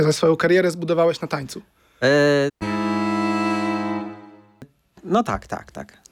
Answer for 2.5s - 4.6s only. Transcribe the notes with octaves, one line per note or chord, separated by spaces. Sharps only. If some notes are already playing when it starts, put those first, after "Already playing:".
G#2 E4